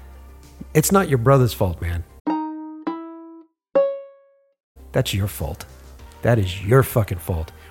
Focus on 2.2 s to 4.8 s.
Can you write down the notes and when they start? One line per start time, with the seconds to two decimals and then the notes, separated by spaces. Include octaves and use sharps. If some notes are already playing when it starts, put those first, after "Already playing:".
2.27 D#4 A#5
2.87 E4
3.75 C#5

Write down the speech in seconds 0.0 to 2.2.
it's not your brother's fault, man.